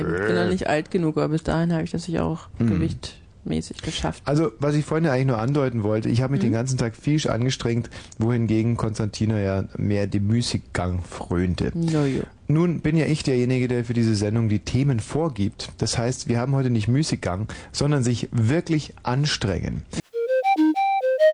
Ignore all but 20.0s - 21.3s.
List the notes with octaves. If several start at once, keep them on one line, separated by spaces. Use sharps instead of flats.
A#4
C5
G5
D#4
G5
C5
D#5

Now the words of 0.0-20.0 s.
bin noch nicht alt genug, aber bis dahin habe ich das sicher auch Mhm. gewichtmäßig geschafft. Also, was ich vorhin eigentlich nur andeuten wollte, ich habe mich den ganzen Tag viel angestrengt, wohingegen Konstantina ja mehr dem Müßiggang frönte. Jojo. Nun bin ja ich derjenige, der für diese Sendung die Themen vorgibt. Das heißt, wir haben heute nicht Müßiggang, sondern sich wirklich anstrengen.